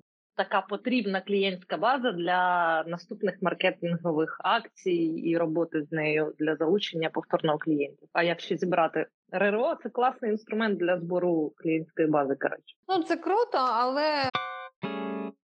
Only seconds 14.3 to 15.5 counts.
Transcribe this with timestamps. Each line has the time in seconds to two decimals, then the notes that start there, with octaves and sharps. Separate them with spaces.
14.35 C5 F#5 D6
14.83 G3 A3 C#4 G#4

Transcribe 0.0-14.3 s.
така потрібна клієнтська база для наступних маркетингових акцій і роботи з нею для залучення повторного клієнтів. А якщо зібрати РРО, це класний інструмент для збору клієнтської бази. Коротше. Ну це круто, але